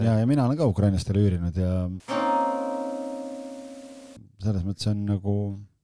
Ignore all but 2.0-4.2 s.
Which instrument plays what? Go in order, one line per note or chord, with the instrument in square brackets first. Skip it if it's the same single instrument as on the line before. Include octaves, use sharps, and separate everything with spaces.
[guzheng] A#3 C4 C#4 D#4 F4